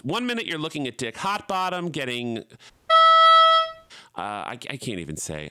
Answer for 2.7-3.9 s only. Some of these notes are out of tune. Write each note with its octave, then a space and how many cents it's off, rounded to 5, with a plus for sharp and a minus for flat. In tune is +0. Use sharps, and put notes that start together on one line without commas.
E5 -20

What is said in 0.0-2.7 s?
One minute you're looking at Dick Hotbottom getting, uh,